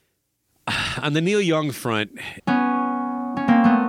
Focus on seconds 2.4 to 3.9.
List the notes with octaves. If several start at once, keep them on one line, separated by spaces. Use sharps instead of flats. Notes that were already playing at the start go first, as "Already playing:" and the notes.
B3 C#4
C#4
A#3 C4
A3 B3